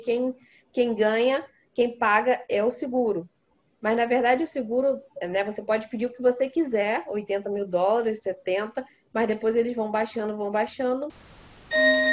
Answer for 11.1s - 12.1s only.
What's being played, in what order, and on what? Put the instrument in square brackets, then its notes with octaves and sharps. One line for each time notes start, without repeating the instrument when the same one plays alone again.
[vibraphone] C4 D#5 [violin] A#6